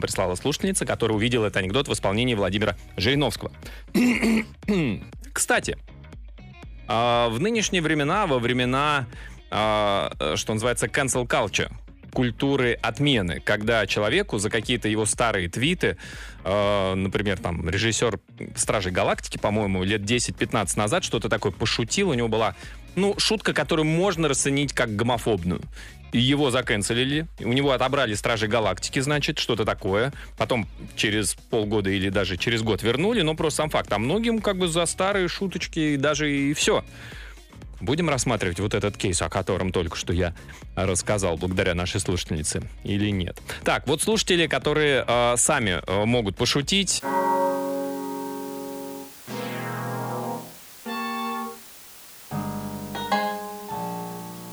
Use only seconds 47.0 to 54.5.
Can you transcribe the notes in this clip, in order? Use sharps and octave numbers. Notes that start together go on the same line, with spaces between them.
C#3 F#3 G#3 D#4
B2 E3 G#3 A#3 C4
A#3 G4 A5 C#6
G1 G#3
A#4 F#6
G#3 C5 G#5
A#1 A5